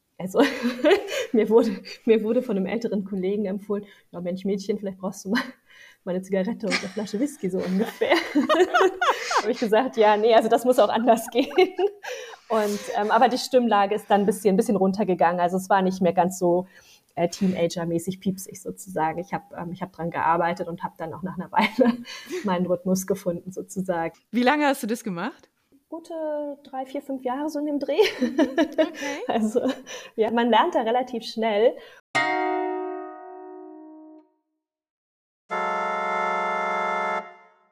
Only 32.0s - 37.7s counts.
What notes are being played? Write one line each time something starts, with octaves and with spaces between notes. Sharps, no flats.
D#4 F#4 F5
F#3 G#3 A4 F5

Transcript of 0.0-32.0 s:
also mir wurde mir wurde von einem älteren Kollegen empfohlen, ja Mensch Mädchen, vielleicht brauchst du mal, mal eine Zigarette und eine Flasche Whisky so ungefähr. habe ich gesagt, ja, nee, also das muss auch anders gehen. Und ähm, aber die Stimmlage ist dann ein bisschen ein bisschen runtergegangen. Also es war nicht mehr ganz so äh, Teenager-mäßig piepsig sozusagen. Ich habe ähm, ich hab dran gearbeitet und habe dann auch nach einer Weile meinen Rhythmus gefunden sozusagen. Wie lange hast du das gemacht? Gute drei, vier, fünf Jahre so in dem Dreh. Okay. Also ja, man lernt da relativ schnell.